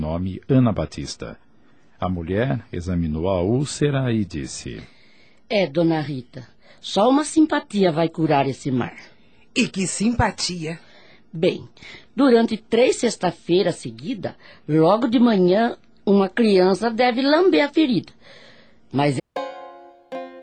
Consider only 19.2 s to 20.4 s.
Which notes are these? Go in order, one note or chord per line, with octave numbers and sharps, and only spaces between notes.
C#4 F4 C5 F#5
C4 F4